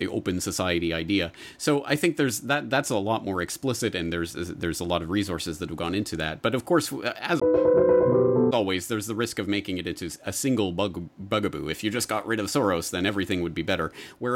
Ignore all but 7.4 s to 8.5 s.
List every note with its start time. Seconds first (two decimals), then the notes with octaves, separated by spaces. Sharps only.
7.41 D#4 B4
7.54 C5
7.65 B4
7.73 F#3 C5
7.89 B4
8.00 B2 C5
8.12 G4 B4
8.35 B3 A4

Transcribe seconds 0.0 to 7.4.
the open society idea. So I think there's that that's a lot more explicit, and there's there's a lot of resources that have gone into that. But of course, as